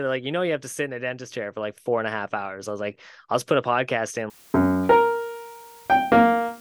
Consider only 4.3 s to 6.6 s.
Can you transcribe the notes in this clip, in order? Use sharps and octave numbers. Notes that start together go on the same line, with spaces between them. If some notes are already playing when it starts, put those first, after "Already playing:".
F#2
A#4
G5
A#3